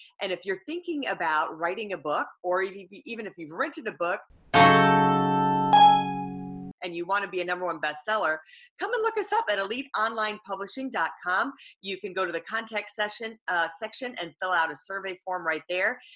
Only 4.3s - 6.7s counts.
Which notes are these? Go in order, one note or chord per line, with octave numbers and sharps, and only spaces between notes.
C#3 F#3 D#4 A4 C#6
G#5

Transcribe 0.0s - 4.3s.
And if you're thinking about writing a book, or even if you've rented a book